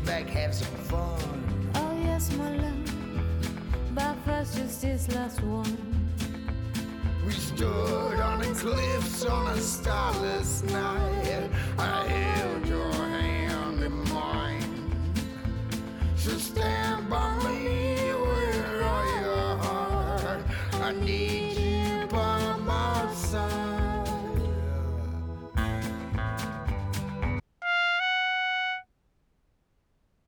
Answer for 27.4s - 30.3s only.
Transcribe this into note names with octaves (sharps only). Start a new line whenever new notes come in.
F5
F#5